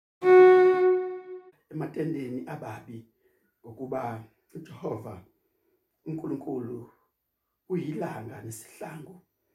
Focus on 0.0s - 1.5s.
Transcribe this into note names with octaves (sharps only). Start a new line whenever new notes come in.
F#4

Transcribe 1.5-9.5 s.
ematendeni ababi ngokuba uJehova uNkulunkulu uyilanga nesihlangu.